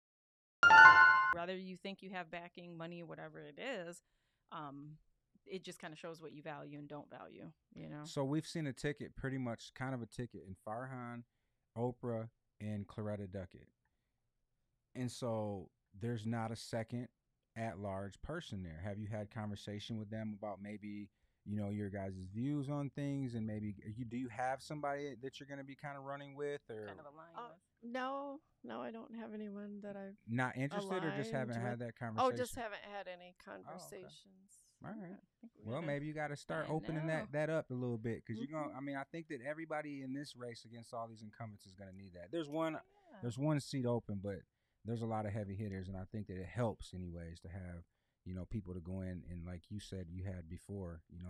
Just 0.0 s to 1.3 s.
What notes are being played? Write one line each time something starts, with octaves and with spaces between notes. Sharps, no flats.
F6
A5
F#6
C6